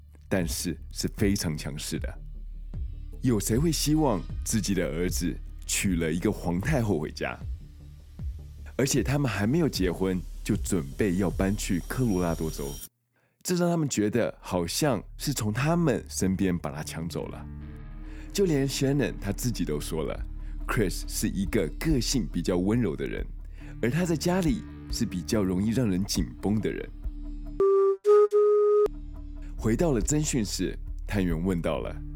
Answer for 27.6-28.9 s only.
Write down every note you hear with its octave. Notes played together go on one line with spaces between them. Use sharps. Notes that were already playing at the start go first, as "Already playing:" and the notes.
Already playing: G4
G#4
G#4